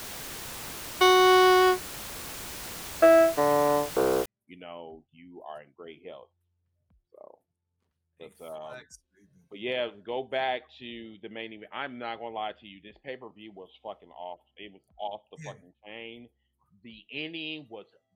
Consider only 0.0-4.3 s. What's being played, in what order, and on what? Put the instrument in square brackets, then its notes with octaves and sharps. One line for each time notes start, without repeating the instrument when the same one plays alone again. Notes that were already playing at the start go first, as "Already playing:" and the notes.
[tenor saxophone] F#4
[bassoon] E4
D3
C2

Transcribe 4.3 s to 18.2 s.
you know, you are in great health. So. But, um, Flex, baby. But yeah, go back to the main event. I'm not gonna lie to you. This pay per view was fucking off. It was off the Yeah. fucking chain. The ending was